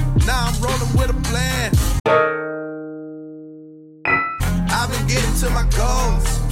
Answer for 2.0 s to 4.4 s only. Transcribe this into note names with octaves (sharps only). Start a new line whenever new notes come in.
D#3 A4 C#5 D#5
E6 B6 D#7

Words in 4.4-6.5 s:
I've been getting to my goals.